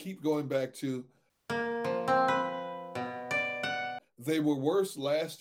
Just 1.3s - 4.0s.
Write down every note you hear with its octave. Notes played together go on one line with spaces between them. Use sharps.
A#3
F3
C4
B4
B2
D5
F#5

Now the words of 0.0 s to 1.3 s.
keep going back to